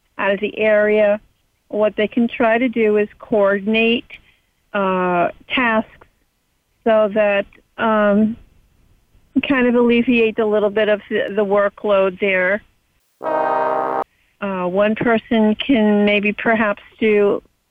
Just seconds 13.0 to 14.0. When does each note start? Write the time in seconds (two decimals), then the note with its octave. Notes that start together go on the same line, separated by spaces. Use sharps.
13.23 C2 C3 D#3 D#4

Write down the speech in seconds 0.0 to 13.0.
out of the area what they can try to do is coordinate uh, tasks so that um, kind of alleviate a little bit of the, the workload there.